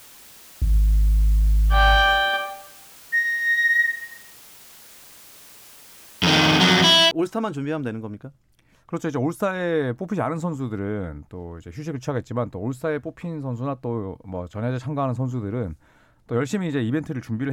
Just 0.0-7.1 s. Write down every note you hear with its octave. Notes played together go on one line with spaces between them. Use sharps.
G#1
D5 G5
A#6
F2 D#3
F2 F#3
E4